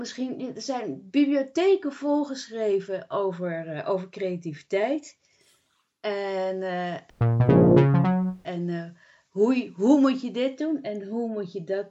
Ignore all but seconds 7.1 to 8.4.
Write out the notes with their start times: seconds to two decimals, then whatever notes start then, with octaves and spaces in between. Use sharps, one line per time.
7.21 A#2
7.40 B2
7.48 A#1 G#2 C#3 F3
7.76 C#3
7.94 F3
8.04 F#3